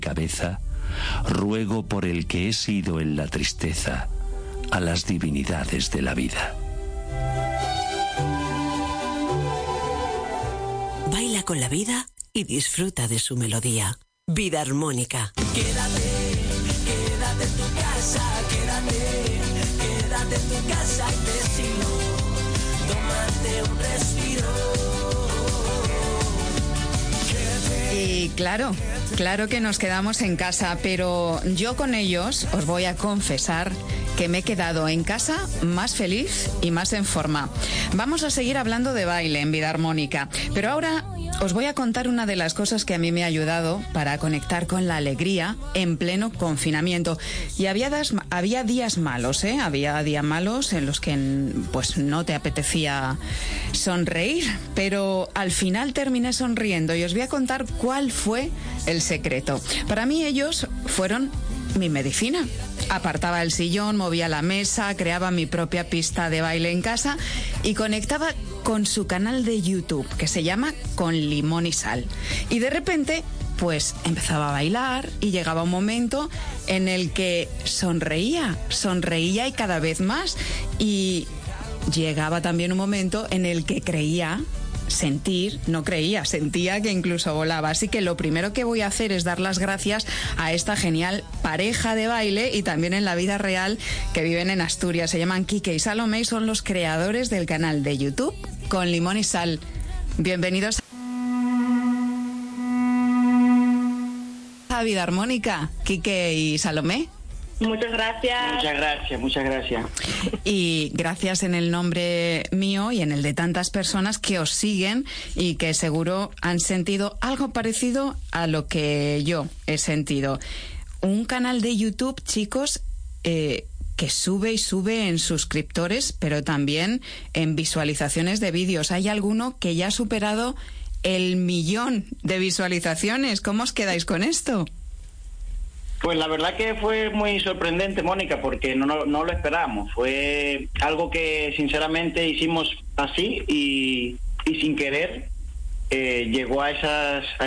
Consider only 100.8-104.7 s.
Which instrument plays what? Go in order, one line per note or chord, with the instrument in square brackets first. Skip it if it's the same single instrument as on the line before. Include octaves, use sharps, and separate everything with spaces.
[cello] B3
B3